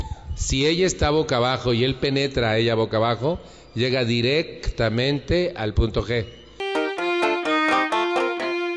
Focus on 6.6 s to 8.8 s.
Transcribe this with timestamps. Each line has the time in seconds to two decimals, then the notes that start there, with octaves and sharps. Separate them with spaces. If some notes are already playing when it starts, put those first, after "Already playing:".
Already playing: G4
6.75 D#4 A#4
6.98 F3 F4
7.22 A3 D4 A4
7.45 D#3 D#4
7.68 G3 C4 G4
7.92 A3 F4
8.16 C4 G4
8.20 A#4
8.39 C3 F4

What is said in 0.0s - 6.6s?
Si ella está boca abajo y él penetra a ella boca abajo, llega directamente al punto G.